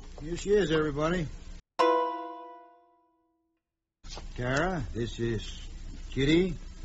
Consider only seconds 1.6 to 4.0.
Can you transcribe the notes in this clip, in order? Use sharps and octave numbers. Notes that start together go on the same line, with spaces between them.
E4 F4 B4